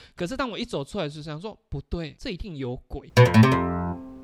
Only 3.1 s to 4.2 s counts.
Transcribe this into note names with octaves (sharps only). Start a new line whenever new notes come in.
B2
F2
A2
C3
F2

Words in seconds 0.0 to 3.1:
可是当我一走出来，就想说，不对，这一定有鬼。